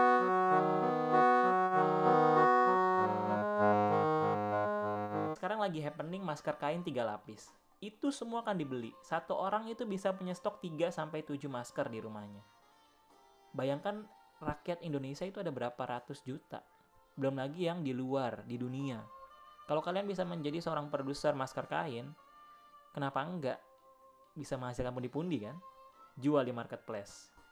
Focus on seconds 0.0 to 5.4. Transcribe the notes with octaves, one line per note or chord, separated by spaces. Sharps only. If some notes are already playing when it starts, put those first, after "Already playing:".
Already playing: B3 F#4
F#3
D#3
B3
F#4
F#3
D#3
B3
F#4
F#3
G#2
G#3
G#2
D#3
G#2
G#3
G#2
D#3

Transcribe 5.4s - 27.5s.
sekarang lagi happening masker kain tiga lapis. Itu semua akan dibeli. Satu orang itu bisa punya stok 3 sampai 7 masker di rumahnya. Bayangkan rakyat Indonesia itu ada berapa ratus juta. Belum lagi yang di luar, di dunia. Kalau kalian bisa menjadi seorang produser masker kain, kenapa enggak bisa menghasilkan pundi-pundi kan? Jual di marketplace.